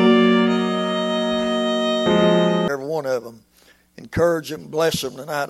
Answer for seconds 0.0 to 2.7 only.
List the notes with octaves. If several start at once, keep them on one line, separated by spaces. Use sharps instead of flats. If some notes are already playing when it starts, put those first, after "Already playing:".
Already playing: F#3 A#3 D5
D#5
F3 G#3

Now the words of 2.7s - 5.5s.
every one of them. Encourage them, bless them tonight,